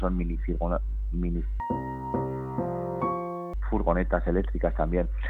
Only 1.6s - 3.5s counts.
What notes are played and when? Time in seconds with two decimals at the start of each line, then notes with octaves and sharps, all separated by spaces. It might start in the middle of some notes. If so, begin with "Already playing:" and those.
Already playing: A#5
1.70 C2
2.14 C2
2.58 F3
3.02 F3 C#6